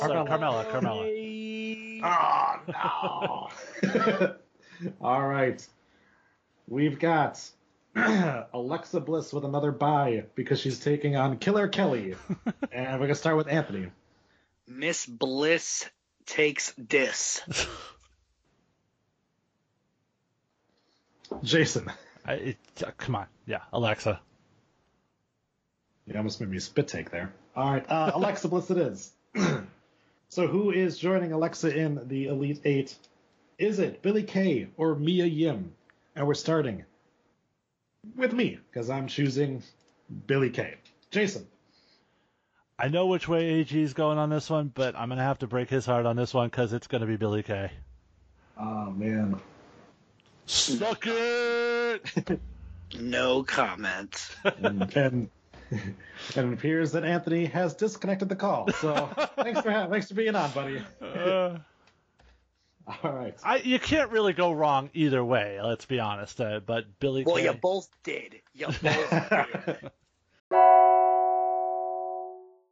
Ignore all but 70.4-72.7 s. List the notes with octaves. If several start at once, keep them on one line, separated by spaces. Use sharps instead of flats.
F#4 C#5 E5 F#5 A5 B5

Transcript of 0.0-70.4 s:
Sorry, Carmella. Carmella. Oh no! All right, we've got Alexa Bliss with another bye because she's taking on Killer Kelly, and we're gonna start with Anthony. Miss Bliss takes dis. Jason, I, it, uh, come on, yeah, Alexa. You almost made me spit take there. All right, uh, Alexa Bliss it is. so who is joining Alexa in the Elite Eight is it Billie Kay or Mia Yim? And we're starting with me because I'm choosing Billie Kay. Jason. I know which way AG is going on this one, but I'm gonna have to break his heart on this one because it's gonna be Billie Kay. Oh man. Suck it! No comment. and, and and it appears that Anthony has disconnected the call. So thanks for ha- thanks for being on, buddy. Uh, All right. I you can't really go wrong either way. Let's be honest. Uh, but Billie Well, Kay, you both did. You both did.